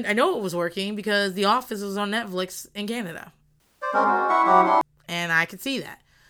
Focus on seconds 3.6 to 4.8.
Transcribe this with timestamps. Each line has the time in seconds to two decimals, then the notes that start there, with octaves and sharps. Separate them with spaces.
3.82 C5 D5
3.94 G#3 C4 C#4 A#4
4.07 F#4
4.29 E4 E5 F#5 C#6
4.46 F#3 E4 G4 F#5
4.66 D4 E4 C6